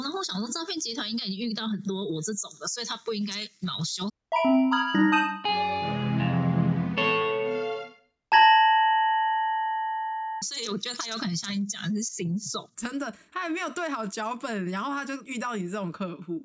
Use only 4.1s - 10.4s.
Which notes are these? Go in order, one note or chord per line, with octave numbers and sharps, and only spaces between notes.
E5 A#5 B5 D7
C4
A#5 B5 D#6 F6 G#6 F#7
G3 D4 D#4 A#6
A5 D#6 G6 D#7 E7 F#7
F#2 G#4 D5
C3 E3 G#3
F2
B3
A4 C#5
F5
A5 A#5 G#6 A#6 F#7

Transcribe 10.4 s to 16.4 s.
所以我觉得他有可能像你讲的是新手，真的，他还没有对好脚本，然后他就遇到你这种客户。